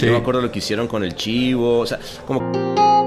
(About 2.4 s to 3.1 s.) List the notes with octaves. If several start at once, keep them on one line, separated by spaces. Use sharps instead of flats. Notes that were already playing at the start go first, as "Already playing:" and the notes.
Already playing: A#2 F3 C4
G4
G#4